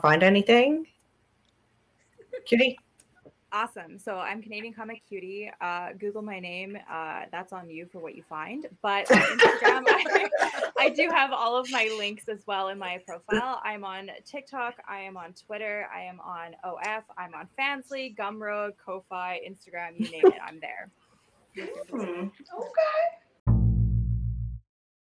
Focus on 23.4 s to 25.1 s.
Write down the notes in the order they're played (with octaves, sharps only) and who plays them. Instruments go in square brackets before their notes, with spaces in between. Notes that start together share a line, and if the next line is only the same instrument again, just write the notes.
[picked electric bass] A#1 A2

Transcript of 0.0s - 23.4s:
find anything. Cutie, Awesome. So I'm Canadian Comic Cutie. Uh, Google my name. Uh, that's on you for what you find. But on Instagram, I, I do have all of my links as well in my profile. I'm on TikTok. I am on Twitter. I am on OF. I'm on Fansly, Gumroad, Ko-fi, Instagram. You name it, I'm there. Hmm. Okay.